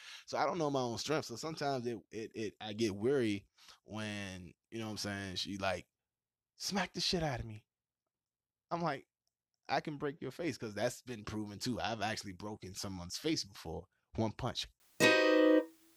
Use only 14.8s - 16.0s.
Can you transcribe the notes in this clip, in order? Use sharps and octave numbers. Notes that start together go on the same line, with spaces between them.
D#4 F#4 G4 B4 C5 D#5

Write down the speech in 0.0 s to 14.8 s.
So I don't know my own strength. So sometimes it it, it I get weary when, you know what I'm saying, she like smack the shit out of me. I'm like, I can break your face because that's been proven too. I've actually broken someone's face before. One punch.